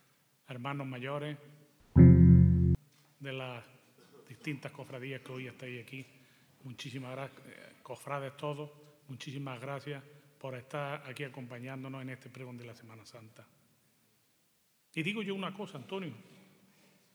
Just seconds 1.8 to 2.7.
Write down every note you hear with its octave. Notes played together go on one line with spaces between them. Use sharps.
E2 C3 F3